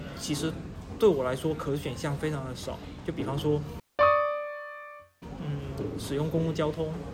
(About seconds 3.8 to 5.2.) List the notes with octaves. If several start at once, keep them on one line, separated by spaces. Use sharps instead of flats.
D5 C#6 D#6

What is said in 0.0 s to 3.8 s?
其实对我来说可选项非常的少。就比方说，